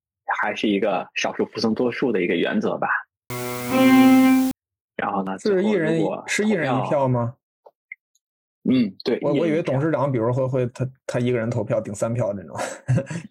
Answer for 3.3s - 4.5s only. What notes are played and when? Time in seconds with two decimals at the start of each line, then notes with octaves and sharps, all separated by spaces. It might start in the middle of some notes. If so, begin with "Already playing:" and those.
Already playing: B2
3.70 C4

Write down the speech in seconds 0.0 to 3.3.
还是一个少数服从多数的一个原则吧。